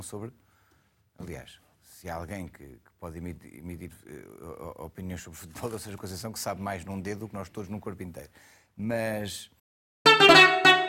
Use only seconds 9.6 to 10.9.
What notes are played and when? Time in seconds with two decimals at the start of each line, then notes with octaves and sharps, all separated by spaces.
10.06 A4
10.20 G4
10.29 E4
10.35 F#4
10.65 F#4